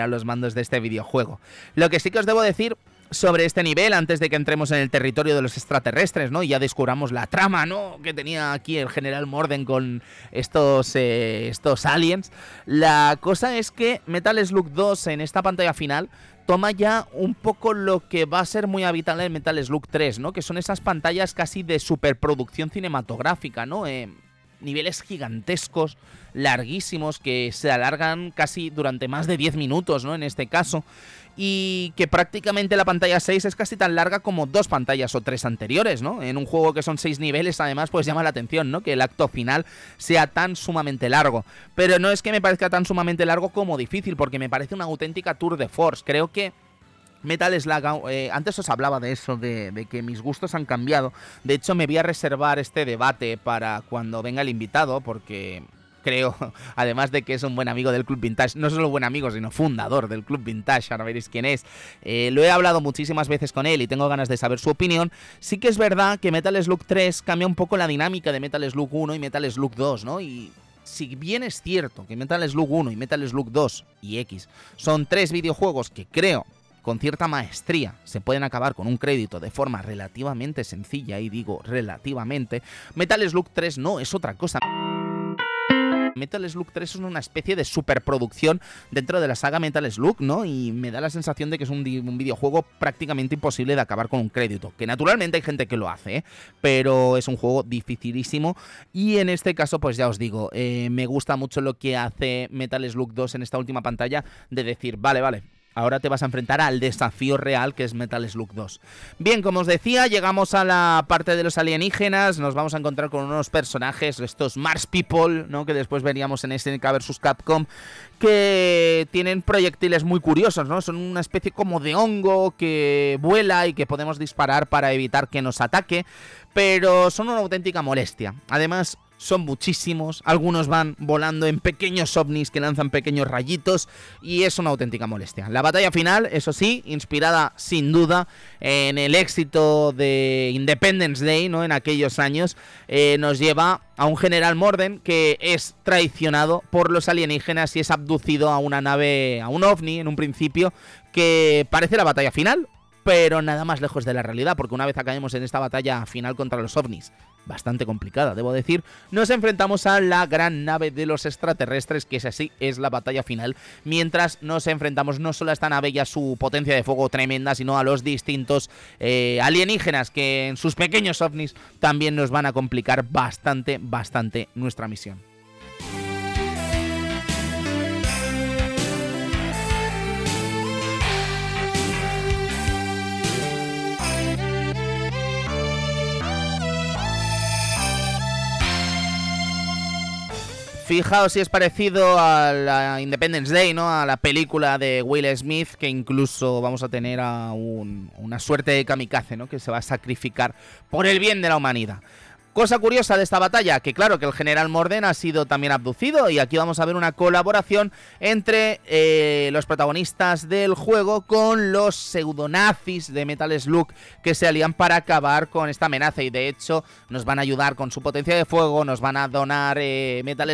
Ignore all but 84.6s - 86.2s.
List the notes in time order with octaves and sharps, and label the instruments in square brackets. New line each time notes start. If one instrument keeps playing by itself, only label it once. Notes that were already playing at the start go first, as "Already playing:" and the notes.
[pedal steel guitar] E3 G3 A#5
A#4 B4
[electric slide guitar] C4
[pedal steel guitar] E4 G#4